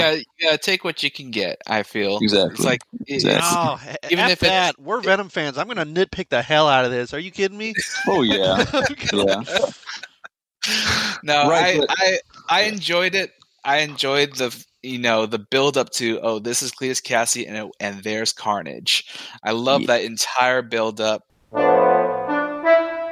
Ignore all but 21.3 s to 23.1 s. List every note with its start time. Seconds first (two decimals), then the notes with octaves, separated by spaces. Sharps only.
21.54 A2 F3 B3 D4
22.28 D4
22.64 E4